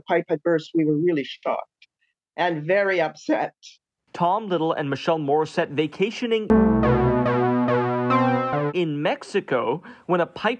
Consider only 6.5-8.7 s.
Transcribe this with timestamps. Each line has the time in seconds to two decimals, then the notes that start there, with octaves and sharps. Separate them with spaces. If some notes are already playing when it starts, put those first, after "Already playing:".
Already playing: C2 A3
6.83 B2
7.26 B2
7.68 B2
8.10 C4
8.53 D3